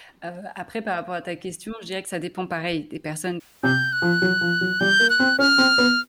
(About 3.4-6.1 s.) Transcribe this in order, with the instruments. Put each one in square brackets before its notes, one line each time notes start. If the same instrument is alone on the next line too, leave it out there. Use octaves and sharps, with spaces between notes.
[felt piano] C3 [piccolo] G6
[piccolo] F#6
[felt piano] F3
F#3
F3
F#3
[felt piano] G3 [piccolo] G6
[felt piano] A#3
[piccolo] F#6
[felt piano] C4
[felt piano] C#4 [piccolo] F6
[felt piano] C4
B3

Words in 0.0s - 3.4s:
Euh, après, par rapport à ta question, je dirais que ça dépend pareil des personnes,